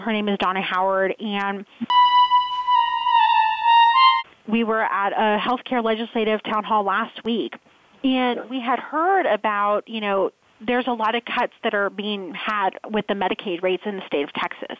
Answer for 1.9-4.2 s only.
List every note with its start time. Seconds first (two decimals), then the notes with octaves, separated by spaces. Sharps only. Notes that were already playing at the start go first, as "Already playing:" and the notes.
Already playing: B5
2.67 B5
2.75 A#5
3.04 B5
3.12 A#5
3.19 A5
3.26 A#5
3.34 A5
3.63 A#5
3.94 C6